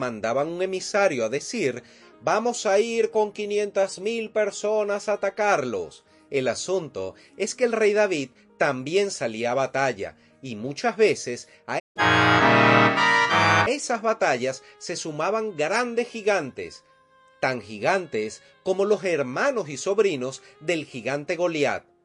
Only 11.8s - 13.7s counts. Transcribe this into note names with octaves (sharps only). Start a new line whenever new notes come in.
F#2 A#2 F3 D#4 G#4 G#6
A#2 C#3 G3 D#4 E5
A#4 D5 A#5 B5 F6
G#2 E3 F#3 D6 G6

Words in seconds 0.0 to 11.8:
mandaban un emisario a decir vamos a ir con quinientas mil personas a atacarlos. El asunto es que el rey David también salía a batalla, y muchas veces a